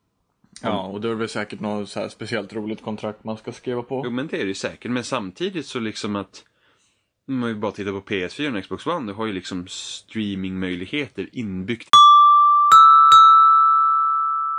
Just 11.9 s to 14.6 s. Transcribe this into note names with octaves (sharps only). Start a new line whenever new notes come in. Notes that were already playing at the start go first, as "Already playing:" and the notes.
D6
E6
E6